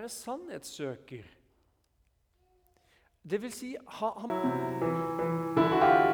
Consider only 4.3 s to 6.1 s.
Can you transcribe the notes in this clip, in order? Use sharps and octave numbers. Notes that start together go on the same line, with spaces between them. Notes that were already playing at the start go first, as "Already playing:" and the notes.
Already playing: F#3 E4
C3
E3
E3
D3 E4
F#4
F4 G4